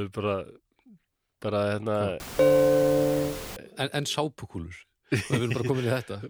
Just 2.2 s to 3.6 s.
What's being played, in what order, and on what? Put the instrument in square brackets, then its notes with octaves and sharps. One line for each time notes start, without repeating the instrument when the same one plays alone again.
[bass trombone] D3 [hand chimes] C5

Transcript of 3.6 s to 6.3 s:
en, en sápukúlur? Við erum bara komin í þetta.